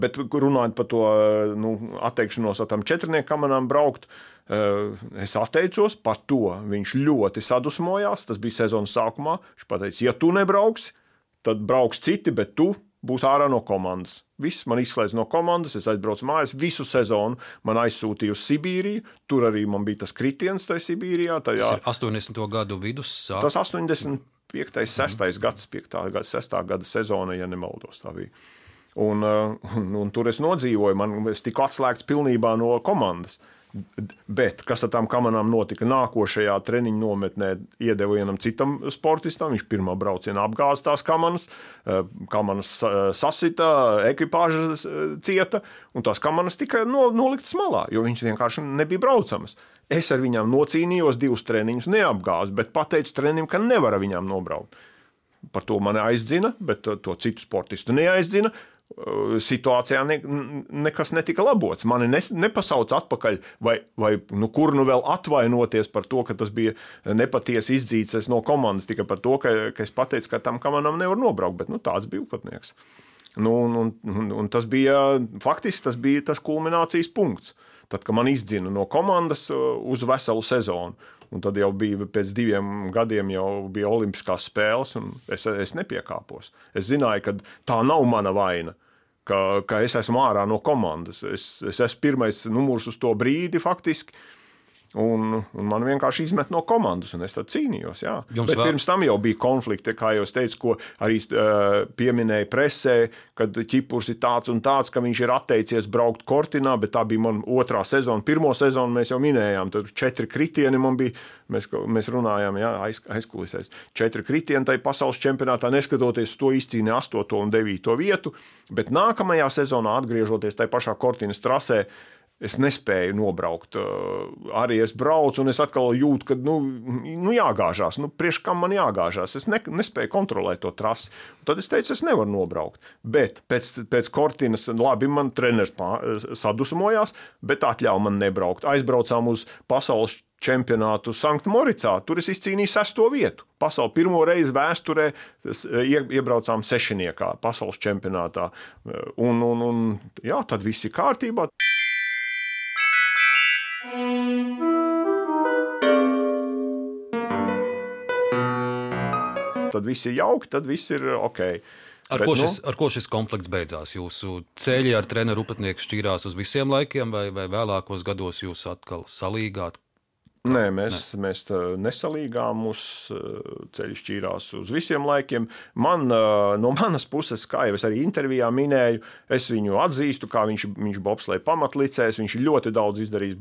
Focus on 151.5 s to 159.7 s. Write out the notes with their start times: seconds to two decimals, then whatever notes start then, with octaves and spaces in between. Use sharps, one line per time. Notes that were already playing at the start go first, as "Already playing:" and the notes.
151.60 G6 A6 B6 D7 G7
151.79 C7
152.76 E6 G#6 C#7 E7
152.93 F#6 B6 D#7
153.16 E6 G6 B6 D7 E7
153.35 E7 F7
153.86 B3
154.60 E4
155.04 G4
155.26 D#4
155.45 B4
155.82 C4 G#4 A4 D5
157.13 A#3
157.30 G2
157.48 B4
158.09 B4
158.32 B2
158.91 B1
159.13 D#6
159.36 C#5
159.56 B3